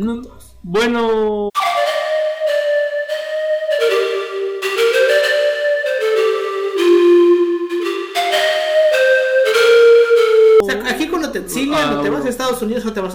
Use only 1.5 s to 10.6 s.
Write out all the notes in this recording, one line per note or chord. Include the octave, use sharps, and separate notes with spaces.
D6
G5
F5
D5
D#5
D5
D#5
D5
A#4
G4
G4
A#4
C5
D5
D5
C5
A4
G4
F4
F4
A4
G4
F5
D#5
C5
A4
A#4
A4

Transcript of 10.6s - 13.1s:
O sea, aquí cuando te exilian, Ah, te vas a Estados Unidos o te vas